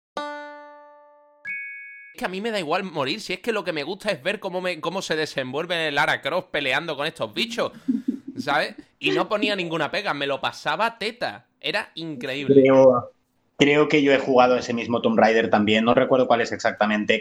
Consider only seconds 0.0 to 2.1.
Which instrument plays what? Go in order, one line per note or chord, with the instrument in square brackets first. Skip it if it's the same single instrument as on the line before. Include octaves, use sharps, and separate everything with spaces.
[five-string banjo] D4
[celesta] G#6 C#7 D#7